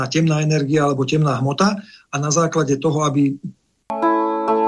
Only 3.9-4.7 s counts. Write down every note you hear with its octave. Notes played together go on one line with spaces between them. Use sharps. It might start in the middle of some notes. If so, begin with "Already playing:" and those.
Already playing: A3 C#4
E4
A3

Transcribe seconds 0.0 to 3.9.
temná energia alebo temná hmota a na základe toho, aby